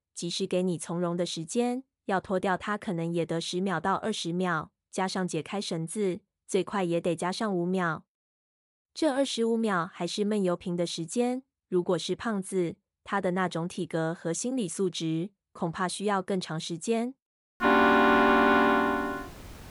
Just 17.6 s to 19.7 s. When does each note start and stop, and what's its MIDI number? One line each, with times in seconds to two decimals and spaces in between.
17.62 19.27 55
17.62 19.27 58
17.62 19.27 61
17.62 19.27 62
17.62 19.27 65
17.62 19.27 66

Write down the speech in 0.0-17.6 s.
即使给你从容的时间，要脱掉它，可能也得十秒到二十秒，加上解开绳子，最快也得加上五秒。这二十五秒还是闷油瓶的时间。如果是胖子，他的那种体格和心理素质，恐怕需要更长时间。